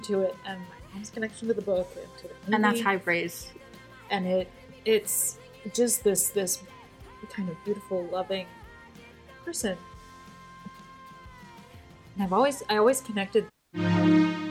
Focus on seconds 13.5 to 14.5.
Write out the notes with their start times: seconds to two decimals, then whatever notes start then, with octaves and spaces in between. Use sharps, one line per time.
13.72 G#2 F3 D#4
14.02 D#4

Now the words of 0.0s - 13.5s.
to it and my mom's connection to the book and to the movie. and that's high praise. and it it's just this this kind of beautiful loving person. And i've always i always connected